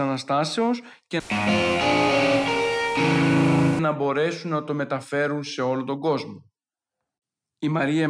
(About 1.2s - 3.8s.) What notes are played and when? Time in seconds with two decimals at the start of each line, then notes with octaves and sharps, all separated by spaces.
1.31 G#2
1.48 C4 F4
1.81 D4 G#4
2.10 C#4 G4
2.48 A#4
2.97 C#3 E3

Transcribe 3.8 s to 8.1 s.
να μπορέσουν να το μεταφέρουν σε όλο τον κόσμο. Η Μαρία